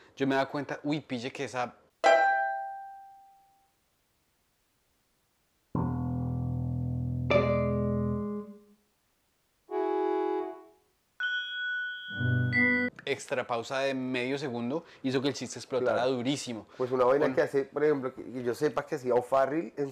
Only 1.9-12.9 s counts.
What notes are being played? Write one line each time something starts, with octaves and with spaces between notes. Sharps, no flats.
E5 G5
E1
G#3 D5
E4 F#4 G#4
F#6 G7
G2 B2
B3 B6 C7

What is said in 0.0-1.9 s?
yo me daba cuenta, uy, pille que esa